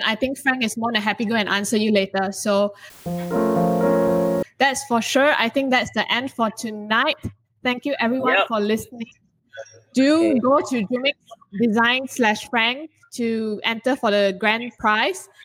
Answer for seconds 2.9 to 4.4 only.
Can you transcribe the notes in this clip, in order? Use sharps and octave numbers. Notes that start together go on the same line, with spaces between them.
F3
A3 C#4 F4 A#4
F3
A3 C#4 F4 A#4
F3